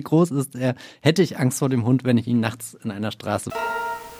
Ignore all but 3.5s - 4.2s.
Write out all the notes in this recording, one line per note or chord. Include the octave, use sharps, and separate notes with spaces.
A#4 E5 A#5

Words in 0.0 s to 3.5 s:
groß ist er? Hätte ich Angst vor dem Hund, wenn ich ihn nachts in einer Straße